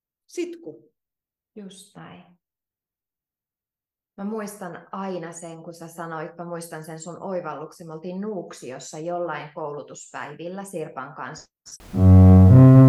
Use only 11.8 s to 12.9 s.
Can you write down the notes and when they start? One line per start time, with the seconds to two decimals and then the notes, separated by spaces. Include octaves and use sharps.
11.97 F#2
12.53 C3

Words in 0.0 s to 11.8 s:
Sitku. Just näin. Mä muistan aina sen, kun sä sanoit, mä muistan sen sun oivalluksen. Me oltiin Nuuksiossa jollain koulutuspäivillä Sirpan kanssa